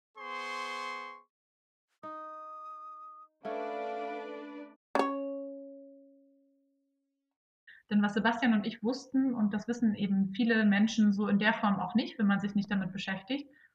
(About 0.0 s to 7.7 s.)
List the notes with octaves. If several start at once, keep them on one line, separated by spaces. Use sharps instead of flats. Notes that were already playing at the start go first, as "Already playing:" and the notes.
B3 G#4 C5 C6 C#6
D#4 D#6
A3 C#4 D4 A4 B4 D5 F5
C#4 C#5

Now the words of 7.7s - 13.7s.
Denn was Sebastian und ich wussten, und das wissen eben viele Menschen so in der Form auch nicht, wenn man sich nicht damit beschäftigt,